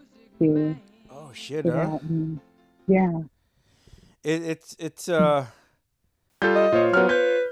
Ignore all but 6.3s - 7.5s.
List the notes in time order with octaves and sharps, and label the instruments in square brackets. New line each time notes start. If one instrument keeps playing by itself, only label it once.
[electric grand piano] G3 F4 A4 [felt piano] G6
[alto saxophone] D#5
[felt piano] A#2 [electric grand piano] F4 C5 C#5
[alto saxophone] F#3 [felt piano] B3 F6
[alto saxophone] B4 [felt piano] G6